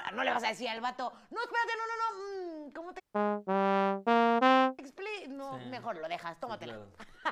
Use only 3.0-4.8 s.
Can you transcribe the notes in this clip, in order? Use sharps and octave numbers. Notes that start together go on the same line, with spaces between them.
G#3
G3
A#3
C4